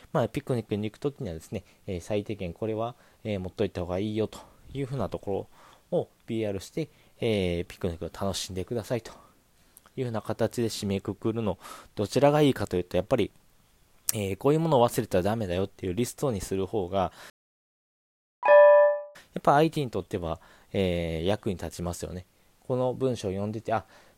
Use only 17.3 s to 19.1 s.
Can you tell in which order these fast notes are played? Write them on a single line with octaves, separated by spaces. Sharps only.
B5 G#5 D5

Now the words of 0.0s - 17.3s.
まあピクニックに行く時にはですね、え最低限これは、え持っといた方がいいよというふうなところ を PR して、えー、ピクニックを楽しんでくださいというような形で締めくくるの、どちらがいいかというと、やっぱり、えー、こういうものを忘れたらダメだよっていうリストにする方が、